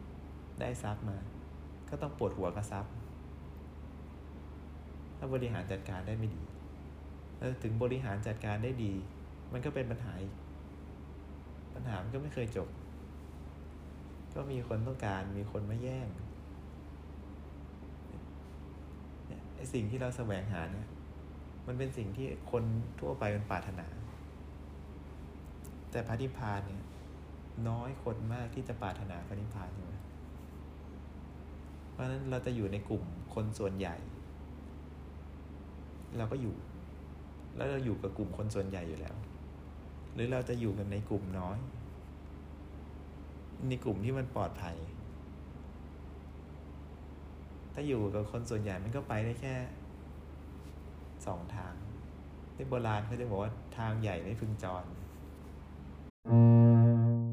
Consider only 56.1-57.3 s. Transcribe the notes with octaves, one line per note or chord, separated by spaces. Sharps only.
A#2